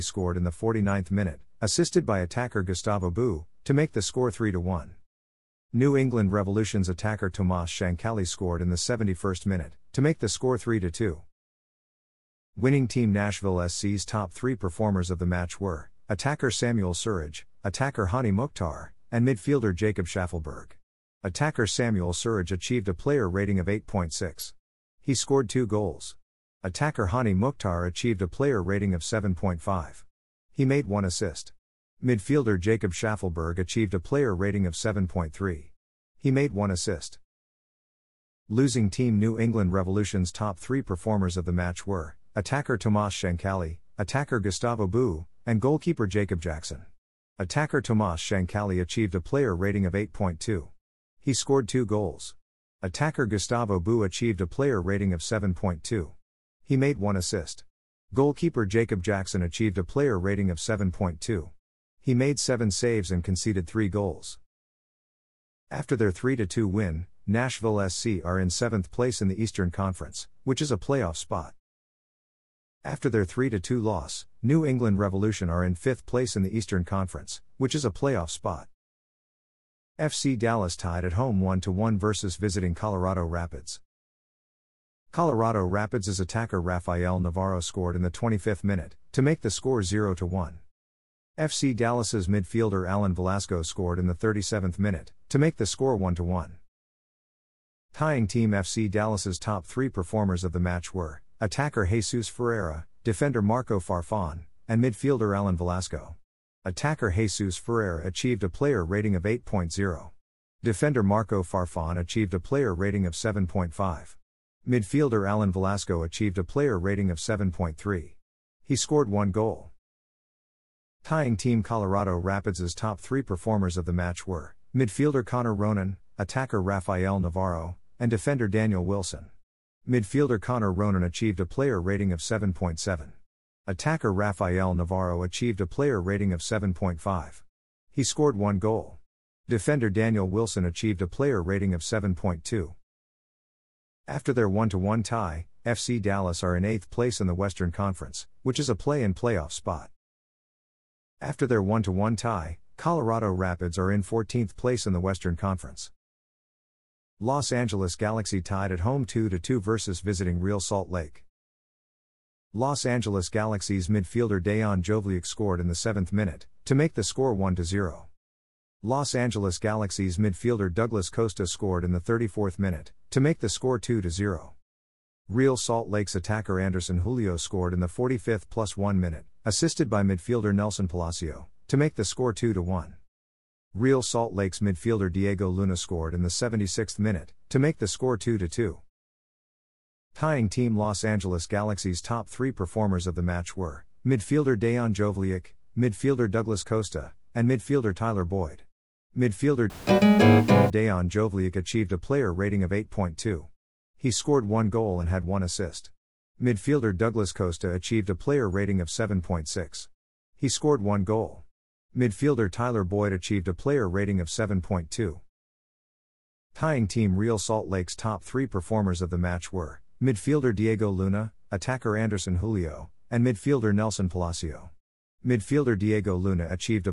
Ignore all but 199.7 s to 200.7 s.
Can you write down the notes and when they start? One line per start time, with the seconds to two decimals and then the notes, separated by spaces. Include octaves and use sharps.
199.87 D#2 G3 F#4
200.02 G#3
200.19 G#2 D#3 A#3 E4 G#4 C#5
200.48 G#2 C3 E3 G3 G#3